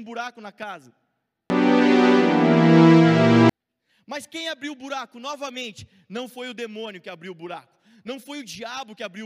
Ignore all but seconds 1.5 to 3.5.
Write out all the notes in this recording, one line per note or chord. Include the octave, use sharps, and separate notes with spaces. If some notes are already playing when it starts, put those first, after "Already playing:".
Already playing: F#3 B3 D4 G4
E3 A#3 E4
A#2 A#3 E4 G4